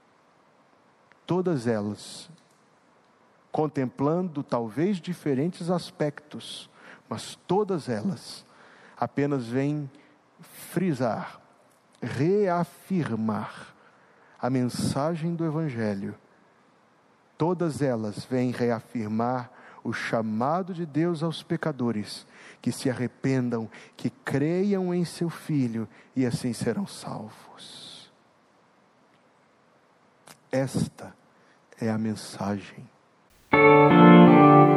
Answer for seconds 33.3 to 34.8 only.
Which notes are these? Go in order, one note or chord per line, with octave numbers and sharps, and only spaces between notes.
D3 A4 C#5
F3 A#3 D4 F4 A4
D3 G4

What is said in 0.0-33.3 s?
todas elas, contemplando talvez diferentes aspectos, mas todas elas apenas vêm frisar reafirmar a mensagem do Evangelho. Todas elas vêm reafirmar o chamado de Deus aos pecadores que se arrependam, que creiam em seu Filho e assim serão salvos. Esta é a mensagem.